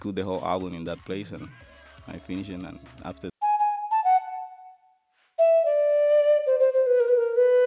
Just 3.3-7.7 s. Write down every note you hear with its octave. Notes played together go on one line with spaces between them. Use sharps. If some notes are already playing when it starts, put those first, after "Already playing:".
G#5
G#5
A5
F#5
E5
D5
C5
C5
C5
B4
A#4
B4
A#4
B4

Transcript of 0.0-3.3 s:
cooked the whole album in that place, and I finished it. And after